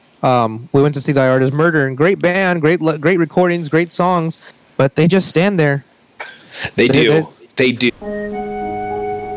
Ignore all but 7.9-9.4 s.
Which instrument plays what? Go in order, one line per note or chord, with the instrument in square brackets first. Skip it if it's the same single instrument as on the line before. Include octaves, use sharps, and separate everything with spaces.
[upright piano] G#3 [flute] D#5
[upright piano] G#3 [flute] F#5
[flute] F#5
[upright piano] G#2
G#4
G#4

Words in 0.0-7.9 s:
Um, we went to see Thy Art Is Murder, and great band, great great recordings, great songs, but they just stand there. They, They- do. They, do.